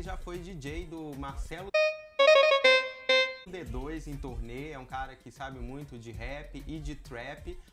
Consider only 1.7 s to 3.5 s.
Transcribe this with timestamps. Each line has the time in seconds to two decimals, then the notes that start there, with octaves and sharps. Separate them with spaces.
1.74 D#5
2.19 C#5
2.27 D#5
2.35 C#5
2.43 D#5
2.51 C#5
2.64 C5
3.09 C5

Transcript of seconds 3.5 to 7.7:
D2 em turnê, é um cara que sabe muito de rap e de trap,